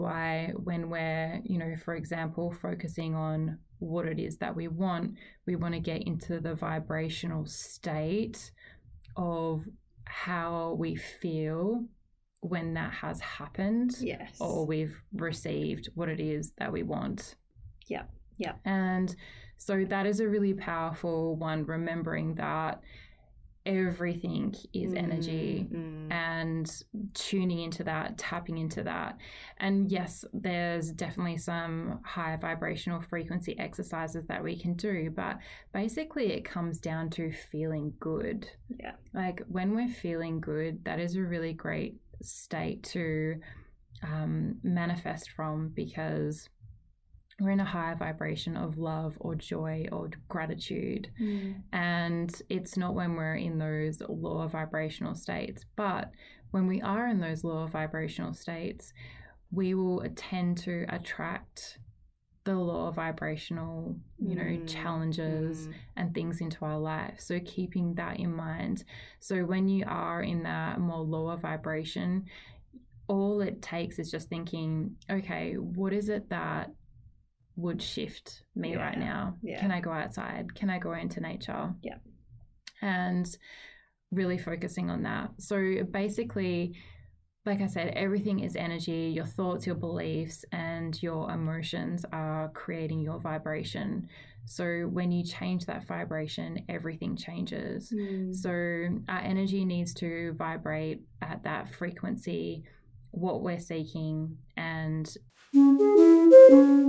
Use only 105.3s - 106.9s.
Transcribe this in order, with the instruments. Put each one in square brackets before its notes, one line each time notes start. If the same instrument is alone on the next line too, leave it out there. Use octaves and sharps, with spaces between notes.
[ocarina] C#4
G#4
E4
C5
C#4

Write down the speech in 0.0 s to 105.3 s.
why when we're, you know, for example, focusing on what it is that we want, we want to get into the vibrational state of how we feel when that has happened Yes. or we've received what it is that we want. Yeah, yeah. And so that is a really powerful one, remembering that everything is energy Mm. and tuning into that, tapping into that. And yes, there's definitely some high vibrational frequency exercises that we can do, but basically it comes down to feeling good. Yeah. Like when we're feeling good, that is a really great state to um, manifest from because we're in a higher vibration of love or joy or gratitude. Mm. And it's not when we're in those lower vibrational states, but when we are in those lower vibrational states, we will tend to attract the lower vibrational, you know, Mm, challenges mm. and things into our life. So keeping that in mind. So when you are in that more lower vibration, all it takes is just thinking, okay, what is it that would shift me right now? yeah. Can I go outside? Can I go into nature? Yeah. And really focusing on that. So basically, like I said, everything is energy. Your thoughts, your beliefs, and your emotions are creating your vibration. So when you change that vibration, everything changes. Mm. So our energy needs to vibrate at that frequency, what we're seeking, and